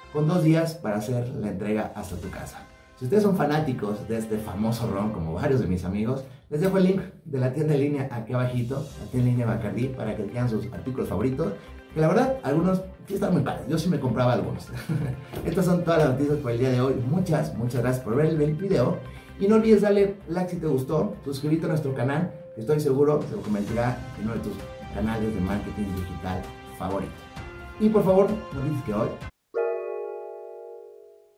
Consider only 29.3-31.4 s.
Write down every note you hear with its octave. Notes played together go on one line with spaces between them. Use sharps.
F#4 G#4 A#4 D5 E5 G#5